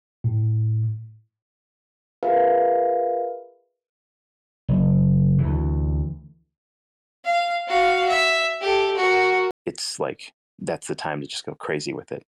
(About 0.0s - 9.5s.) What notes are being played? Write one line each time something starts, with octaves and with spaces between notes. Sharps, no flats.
A2
F4 G#4 A#4 B4 E5 F5
F#1
D2 E3
F5
F#4 F5
E5
G4 A4
F#4 A#4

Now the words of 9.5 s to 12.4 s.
it's like that's the time to just go crazy with it